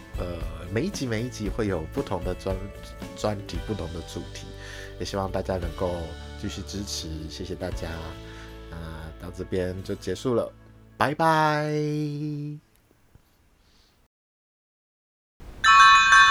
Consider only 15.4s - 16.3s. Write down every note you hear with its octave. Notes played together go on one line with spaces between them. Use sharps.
C#6 E6 G6 A6
G6
A6
C#6 E6 G6